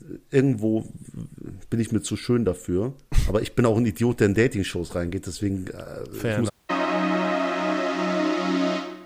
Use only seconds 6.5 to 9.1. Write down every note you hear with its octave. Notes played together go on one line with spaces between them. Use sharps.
F#3 C#4 D#4 F4 D#5 E5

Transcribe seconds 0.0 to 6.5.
irgendwo bin ich mir zu schön dafür. Aber ich bin auch ein Idiot, der in Dating-Shows reingeht. Deswegen äh, ich muss enough.